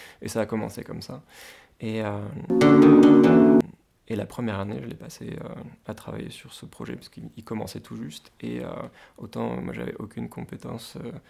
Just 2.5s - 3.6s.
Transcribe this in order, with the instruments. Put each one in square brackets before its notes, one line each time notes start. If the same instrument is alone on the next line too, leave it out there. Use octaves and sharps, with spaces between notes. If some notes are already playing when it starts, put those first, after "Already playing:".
Already playing: [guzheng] F3 [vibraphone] A#3 C#4 F#4
[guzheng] D3 [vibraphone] A#3 C#4 F#4
[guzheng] D#3
D3
[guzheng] D3 E3 [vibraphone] A#3 C#4 F#4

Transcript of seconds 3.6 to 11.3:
et la première année, je l'ai passé euh, à travailler sur ce projet parce qu'il commençait tout juste. Et euh, autant moi, j'avais aucune compétence